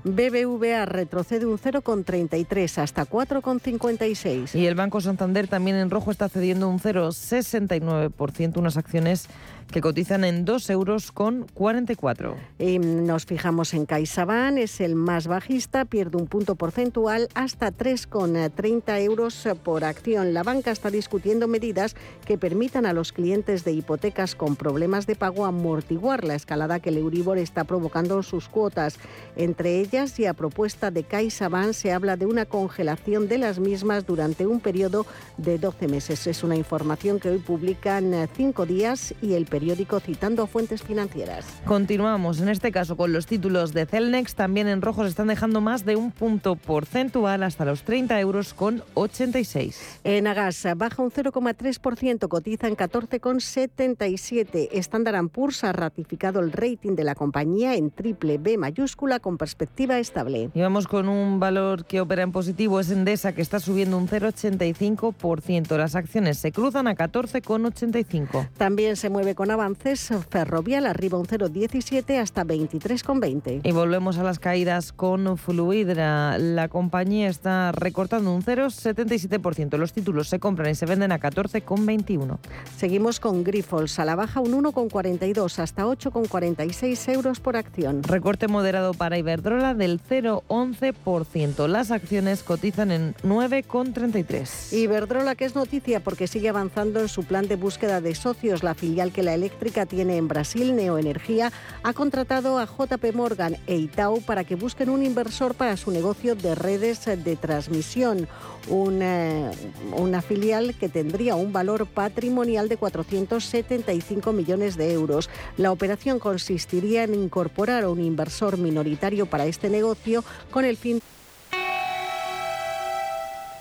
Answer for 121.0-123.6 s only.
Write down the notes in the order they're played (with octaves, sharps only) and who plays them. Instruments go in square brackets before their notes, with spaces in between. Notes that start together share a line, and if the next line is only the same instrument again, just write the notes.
[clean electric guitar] F#4 [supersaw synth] E5 [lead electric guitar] F#5 G5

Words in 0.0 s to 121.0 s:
BBVA retrocede un 0,33 hasta 4,56. Y el Banco Santander también en rojo está cediendo un 0,69%, unas acciones que cotizan en 2 euros con 44. Y nos fijamos en CaixaBank, es el más bajista, pierde un punto porcentual hasta 3,30 euros por acción. La banca está discutiendo medidas que permitan a los clientes de hipotecas con problemas de pago amortiguar la escalada que el Euribor está provocando en sus cuotas. Entre ellas, y a propuesta de CaixaBank, se habla de una congelación de las mismas durante un periodo de 12 meses. Es una información que hoy publican cinco días y el periódico citando fuentes financieras. Continuamos, en este caso con los títulos de Celnex, también en rojo se están dejando más de un punto porcentual hasta los 30 euros con 86. En Agas baja un 0,3%, cotiza en 14,77. Standard Poor's ha ratificado el rating de la compañía en triple B mayúscula con perspectiva estable. Y vamos con un valor que opera en positivo, es Endesa, que está subiendo un 0,85%. Las acciones se cruzan a 14,85. También se mueve con avances, Ferrovial arriba un 0,17 hasta 23,20. Y volvemos a las caídas con Fluidra. La compañía está recortando un 0,77%. Los títulos se compran y se venden a 14,21. Seguimos con Grifols a la baja un 1,42 hasta 8,46 euros por acción. Recorte moderado para Iberdrola del 0,11%. Las acciones cotizan en 9,33. Iberdrola, que es noticia porque sigue avanzando en su plan de búsqueda de socios. La filial que la eléctrica tiene en Brasil, Neoenergía, ha contratado a JP Morgan e Itaú para que busquen un inversor para su negocio de redes de transmisión. Una, una, filial que tendría un valor patrimonial de 475 millones de euros. La operación consistiría en incorporar a un inversor minoritario para este negocio con el fin